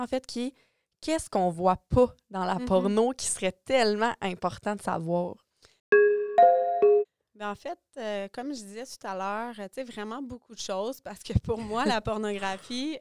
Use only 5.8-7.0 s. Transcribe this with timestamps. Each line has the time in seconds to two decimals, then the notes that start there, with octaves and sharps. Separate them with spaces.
5.92 G#4 G#6
6.38 C5 F5
6.82 G#4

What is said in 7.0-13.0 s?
En fait, euh, comme je disais tout à l'heure, euh, tu sais, vraiment beaucoup de choses parce que pour moi, la pornographie,